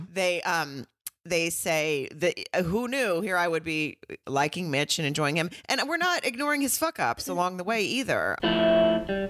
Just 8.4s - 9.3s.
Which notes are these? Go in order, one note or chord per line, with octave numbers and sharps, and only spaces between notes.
F3 A3 E4
G3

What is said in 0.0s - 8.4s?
They, um, they say that uh, who knew here I would be liking Mitch and enjoying him. And we're not ignoring his fuck ups along the way either.